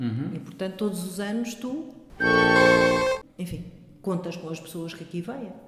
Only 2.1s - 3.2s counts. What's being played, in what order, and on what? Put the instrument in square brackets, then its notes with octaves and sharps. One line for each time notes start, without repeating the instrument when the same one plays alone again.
[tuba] A#1 [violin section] G4 A4 C#6 [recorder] G6
[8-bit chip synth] C5